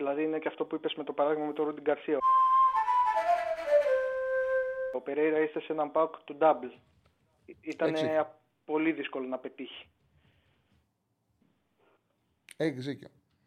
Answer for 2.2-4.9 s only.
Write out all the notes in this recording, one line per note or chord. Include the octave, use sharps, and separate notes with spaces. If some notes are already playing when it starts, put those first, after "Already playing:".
Already playing: C6
A5
B5
A5
E5
F5
E5
E5
E5
D5
D5
C5